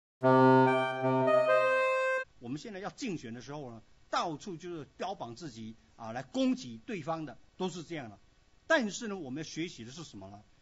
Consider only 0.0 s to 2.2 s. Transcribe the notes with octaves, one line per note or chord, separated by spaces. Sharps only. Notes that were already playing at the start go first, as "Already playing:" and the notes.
C3
G5
C3
D#5
C5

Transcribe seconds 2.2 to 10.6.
我们现在要竞选的时候呢，到处就是标榜自己。啊，来攻击对方的都是这样的。但是呢，我们要学习的是什么呢？